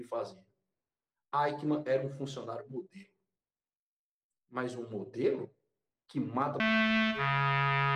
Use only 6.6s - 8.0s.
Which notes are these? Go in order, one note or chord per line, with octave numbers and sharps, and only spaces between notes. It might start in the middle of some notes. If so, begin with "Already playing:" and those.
Already playing: A3
C#3